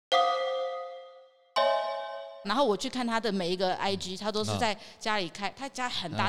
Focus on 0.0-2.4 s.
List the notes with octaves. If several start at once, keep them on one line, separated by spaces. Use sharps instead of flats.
C5 F5 F#5 D6 D#6 B6
C#5 D#5 E5 G#5 C6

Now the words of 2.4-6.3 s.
然后我去看他的每一个 IG，他都是在家里开，他家很大。